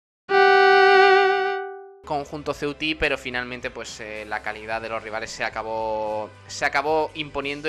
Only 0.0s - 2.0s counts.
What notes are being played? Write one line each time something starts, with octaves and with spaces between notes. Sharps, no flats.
G4 F#5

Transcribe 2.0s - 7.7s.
conjunto ceutí, pero finalmente pues eh, la calidad de los rivales se acabó se acabó imponiendo